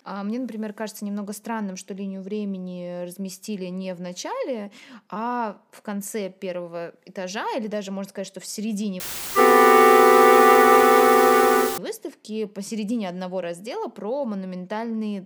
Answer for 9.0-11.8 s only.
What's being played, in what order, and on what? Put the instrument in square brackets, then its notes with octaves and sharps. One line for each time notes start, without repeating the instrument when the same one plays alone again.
[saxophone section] B3 C4 F#4 G4 A4 B4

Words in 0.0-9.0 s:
А мне, например, кажется немного странным, что линию времени разместили не в начале, а в конце первого этажа, или даже, можно сказать, что в середине